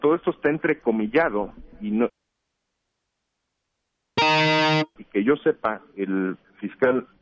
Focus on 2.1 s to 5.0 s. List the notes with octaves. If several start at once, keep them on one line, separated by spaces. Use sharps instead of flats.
D#4 A#4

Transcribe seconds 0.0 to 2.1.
Todo esto está entrecomillado y no